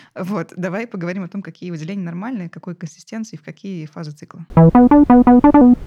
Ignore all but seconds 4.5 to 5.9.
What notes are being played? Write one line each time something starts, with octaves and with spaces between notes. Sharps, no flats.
E3
B3
D4
B3
B3
D4
D4
B3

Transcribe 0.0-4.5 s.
Вот, давай поговорим о том, какие выделения нормальные, какой консистенции, в какие фазы цикла.